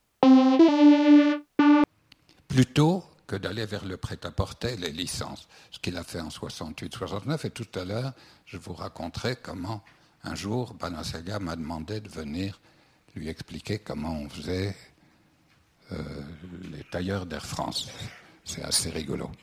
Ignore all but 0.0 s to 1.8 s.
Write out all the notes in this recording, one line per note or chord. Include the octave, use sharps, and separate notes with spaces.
C4
E4
D4
D4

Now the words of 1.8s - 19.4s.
plutôt que d'aller vers le prêt-à-porter, les licences, ce qu'il a fait en 68-69. Et tout à l'heure, je vous raconterai comment un jour Balenciaga m'a demandé de venir lui expliquer comment on faisait euh, les tailleurs d'Air France. C'est assez rigolo.